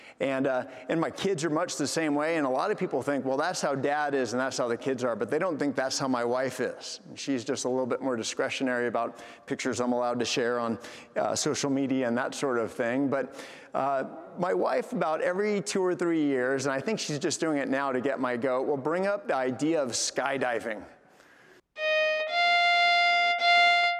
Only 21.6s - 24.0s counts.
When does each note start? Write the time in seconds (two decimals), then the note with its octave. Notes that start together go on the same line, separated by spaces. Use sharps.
21.78 D#5
22.30 F5
23.40 F5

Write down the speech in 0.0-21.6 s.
and, uh, and my kids are much the same way. And a lot of people think, well, that's how dad is and that's how the kids are. But they don't think that's how my wife is. She's just a little bit more discretionary about pictures I'm allowed to share on uh, social media and that sort of thing. But uh, my wife, about every two or three years, and I think she's just doing it now to get my goat, will bring up the idea of skydiving.